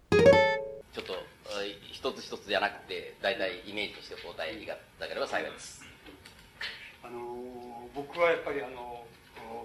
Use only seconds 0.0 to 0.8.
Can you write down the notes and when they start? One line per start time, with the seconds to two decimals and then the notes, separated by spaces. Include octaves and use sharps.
0.12 G#4
0.19 A#4
0.26 C#5
0.33 A4